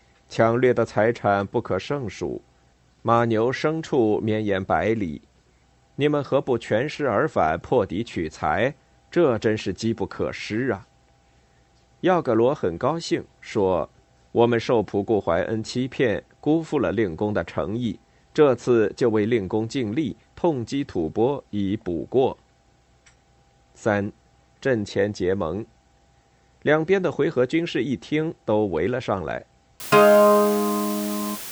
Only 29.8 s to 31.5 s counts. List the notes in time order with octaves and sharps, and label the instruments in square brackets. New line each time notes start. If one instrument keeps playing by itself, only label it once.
[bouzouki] G#3 D#4 F5